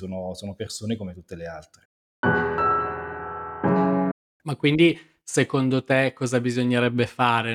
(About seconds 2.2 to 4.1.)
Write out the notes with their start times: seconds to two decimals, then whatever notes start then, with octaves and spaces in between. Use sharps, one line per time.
2.23 E2 B2 F#6
2.58 E6
3.63 F#2 C#3 E3